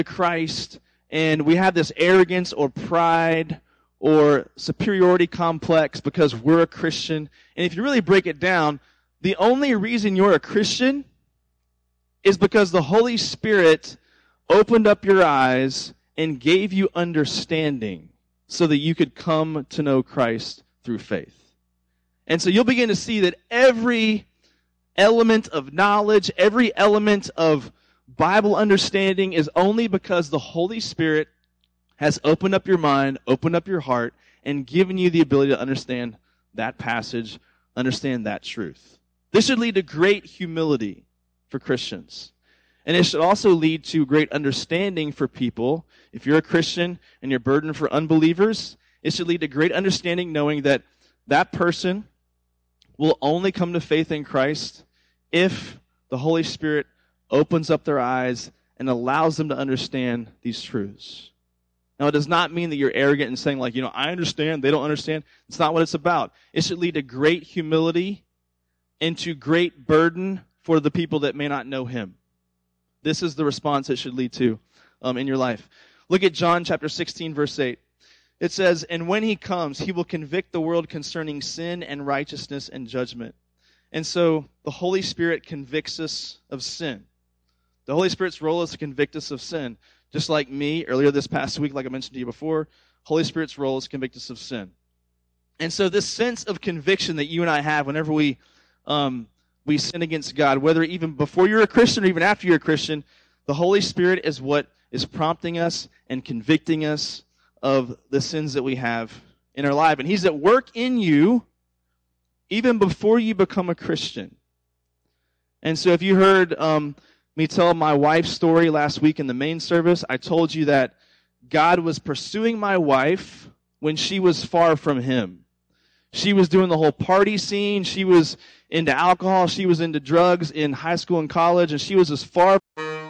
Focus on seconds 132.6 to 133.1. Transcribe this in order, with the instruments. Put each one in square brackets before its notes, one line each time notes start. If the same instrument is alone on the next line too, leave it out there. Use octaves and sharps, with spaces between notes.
[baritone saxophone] D#3